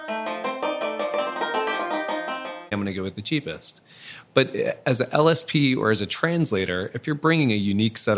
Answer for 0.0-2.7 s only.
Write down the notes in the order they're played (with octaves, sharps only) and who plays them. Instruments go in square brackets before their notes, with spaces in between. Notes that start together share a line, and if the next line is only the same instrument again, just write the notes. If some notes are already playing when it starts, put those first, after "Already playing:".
Already playing: [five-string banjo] D#4
A3
F3
C4 C5
D#4 D5
A3 D5
F3 D5
D5
C4
C5
D#4
A#4
C4 A4
G4
F3
F4
D#4 G4
F3 D#4
C4
F3